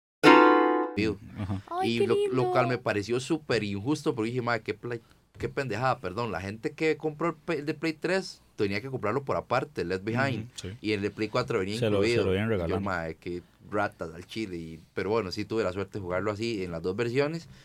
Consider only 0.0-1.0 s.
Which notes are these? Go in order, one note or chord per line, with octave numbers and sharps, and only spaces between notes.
C#4 D#4 F4 F#4 A4 B4